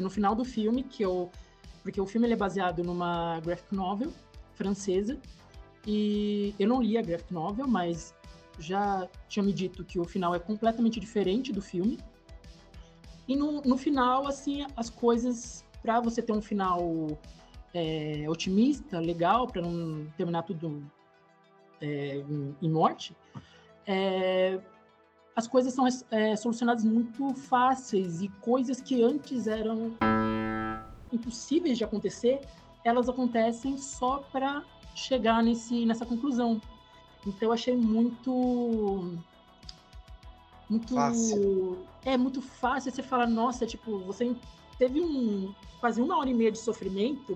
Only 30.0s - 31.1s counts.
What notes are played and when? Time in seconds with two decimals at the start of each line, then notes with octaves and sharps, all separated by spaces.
30.01 A2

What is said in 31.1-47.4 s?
impossíveis de acontecer, elas acontecem só para chegar nesse, nessa conclusão. Então eu achei muito muito fácil. é muito fácil você falar nossa tipo você teve um quase uma hora e meia de sofrimento